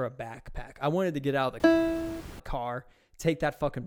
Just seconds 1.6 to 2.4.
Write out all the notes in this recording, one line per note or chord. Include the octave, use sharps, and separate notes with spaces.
E4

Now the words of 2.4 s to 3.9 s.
car take that fucking